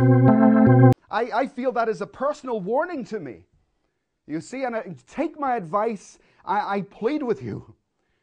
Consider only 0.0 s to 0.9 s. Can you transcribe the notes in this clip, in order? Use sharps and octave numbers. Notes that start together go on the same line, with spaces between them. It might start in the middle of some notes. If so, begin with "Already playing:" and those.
Already playing: B2 C4
A3
B2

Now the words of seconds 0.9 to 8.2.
I, I feel that is a personal warning to me. You see, and I, take my advice, I, I plead with you.